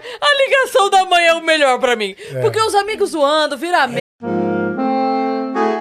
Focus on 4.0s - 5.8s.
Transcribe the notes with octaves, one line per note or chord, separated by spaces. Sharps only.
G#2 F3 A#3
A3 C4
A3 E4 F#4 G#4